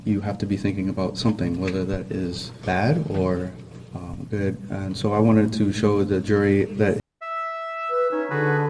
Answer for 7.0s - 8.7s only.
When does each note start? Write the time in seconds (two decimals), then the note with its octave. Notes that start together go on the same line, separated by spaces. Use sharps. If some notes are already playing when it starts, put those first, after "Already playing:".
7.21 E5
7.90 B4
8.11 C#4 D#4
8.30 D3 F#4 G#4 B4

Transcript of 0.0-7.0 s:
you have to be thinking about something, whether that is bad or um, good. And so I wanted to show the jury that